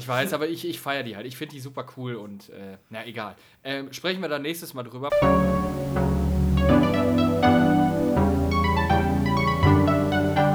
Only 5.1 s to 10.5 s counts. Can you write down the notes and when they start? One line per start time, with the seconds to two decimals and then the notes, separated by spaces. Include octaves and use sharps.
5.12 D5
5.22 D2 C#3 F#3 C#5
5.96 D2 C#3 F#3
6.57 C#5
6.69 G2 E3 B3 D4 D5
6.83 D5
6.94 E5
7.18 E5
7.43 G2 E3 B3 D4 F#5
8.16 E2 C#3 G3
8.51 C#6
8.64 B5
8.77 A5
8.90 E2 C#3 G3 G5
9.26 B5
9.37 C#6
9.47 B5
9.63 F#2 D3 G3 D4 B5
9.87 E5
10.12 F#5
10.36 D3 G3 D4 G5